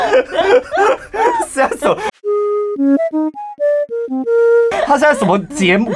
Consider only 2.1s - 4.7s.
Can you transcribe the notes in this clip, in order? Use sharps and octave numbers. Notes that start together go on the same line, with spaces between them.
G#4
C#4
E5
D#4
G#5
D5
A#4
C4
A#4